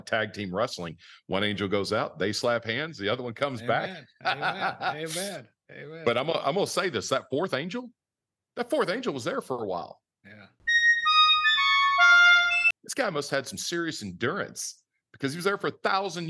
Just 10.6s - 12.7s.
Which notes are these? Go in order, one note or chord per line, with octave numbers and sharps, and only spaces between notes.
A#6
D#6
A6
C#6
F5
E7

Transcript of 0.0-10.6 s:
tag team wrestling one angel goes out they slap hands the other one comes back Amen. Amen. Amen. Amen. but i'm, I'm going to say this that fourth angel that fourth angel was there for a while yeah,